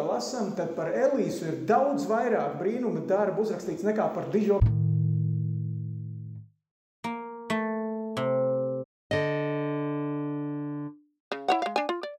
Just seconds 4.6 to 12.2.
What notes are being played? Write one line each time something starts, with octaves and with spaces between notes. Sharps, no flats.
A2 D#3
A#3
A3
C3
D3 D#5
C#3
E4 C#5 F#5
G#3 F5
D4 G#5
F4
D5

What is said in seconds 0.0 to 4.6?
lasām, tad par Elīsu ir daudz vairāk brīnuma darbu uzrakstīts nekā par dižo